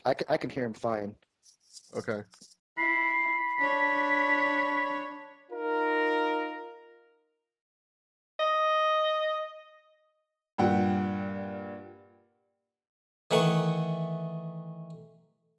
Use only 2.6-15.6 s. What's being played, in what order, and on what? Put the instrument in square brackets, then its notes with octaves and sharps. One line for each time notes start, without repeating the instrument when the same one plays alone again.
[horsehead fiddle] E4 [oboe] B5 [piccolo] C7
[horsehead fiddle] D4 C#5 [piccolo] B6
[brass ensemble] D#4 F4 A#4
[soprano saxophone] D#5
[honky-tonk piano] G2 A#2 G4 F#5 G5
[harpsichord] D#3 E3 A3 F#5 C#6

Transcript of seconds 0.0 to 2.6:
I, can, I can hear him fine. Okay.